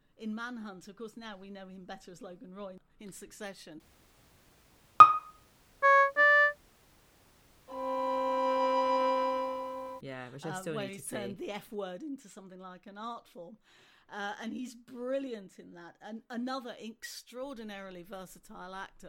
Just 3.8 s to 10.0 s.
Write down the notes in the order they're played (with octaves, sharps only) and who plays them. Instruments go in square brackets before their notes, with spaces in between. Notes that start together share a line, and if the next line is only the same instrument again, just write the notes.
[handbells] D#6
[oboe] C#5
D5
[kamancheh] C4 B5